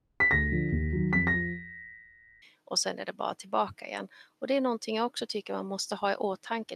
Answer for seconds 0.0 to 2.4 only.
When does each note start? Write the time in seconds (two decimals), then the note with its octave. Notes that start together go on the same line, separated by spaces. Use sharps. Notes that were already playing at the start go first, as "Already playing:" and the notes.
0.20 B6
0.31 D2 A#6
0.52 D3 F3
0.72 D#2
0.92 D#3 F#3
1.13 F2 B6
1.27 A#6
1.33 F3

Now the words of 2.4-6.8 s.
och sen är det bara tillbaka igen. Och det är någonting jag också tycker man måste ha i åtanke.